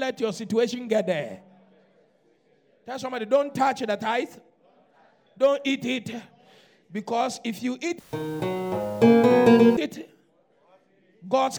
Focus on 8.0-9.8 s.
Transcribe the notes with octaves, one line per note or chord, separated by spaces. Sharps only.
D#3
F#3
G#2
C#3 A#3
B3
F#3
A#3
A#3